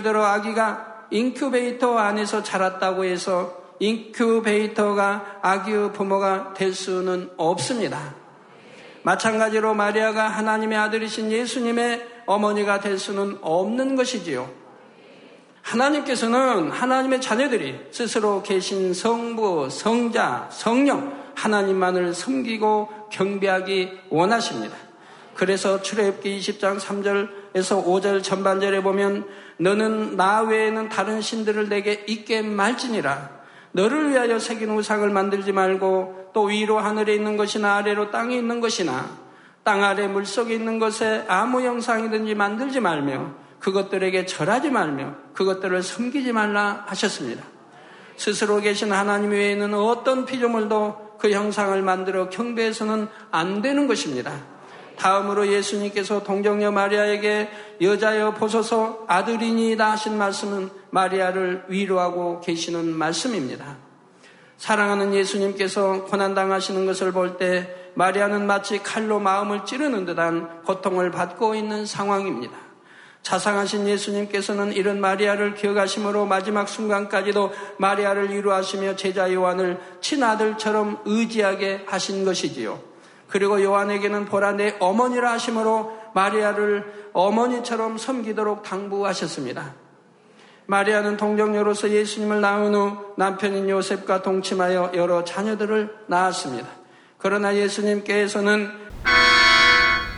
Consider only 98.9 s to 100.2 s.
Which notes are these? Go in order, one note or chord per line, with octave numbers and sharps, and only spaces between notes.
A3 B3 E4 F4 B4 C#6